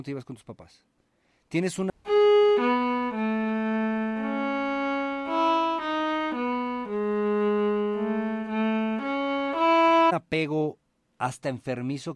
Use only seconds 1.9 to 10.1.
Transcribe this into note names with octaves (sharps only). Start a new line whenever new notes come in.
G#4
B3
A3
C#4
E4
D#4
B3
G#3
A3
A3
C#4
E4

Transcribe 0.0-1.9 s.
te llevas con tus papás? Tienes un